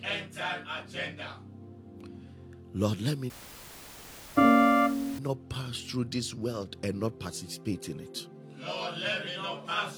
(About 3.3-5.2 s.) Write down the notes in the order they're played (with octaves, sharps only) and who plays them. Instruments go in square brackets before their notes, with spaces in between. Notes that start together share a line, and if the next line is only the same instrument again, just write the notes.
[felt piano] A#3 C#4 [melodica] D5 F5